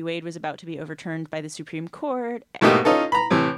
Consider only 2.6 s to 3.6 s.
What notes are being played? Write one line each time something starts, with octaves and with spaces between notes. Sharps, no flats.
G#2 B2 A3 A#3 D#4 G4
C#4 D#4 F4 A4
A#5 B5
A2 C3 E3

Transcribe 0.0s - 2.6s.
Wade was about to be overturned by the Supreme Court